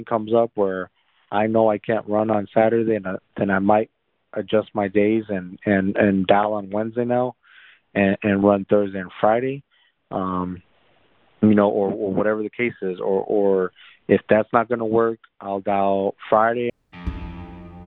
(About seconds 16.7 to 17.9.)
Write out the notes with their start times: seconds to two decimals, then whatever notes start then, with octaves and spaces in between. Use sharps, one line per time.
16.93 F2
17.07 E4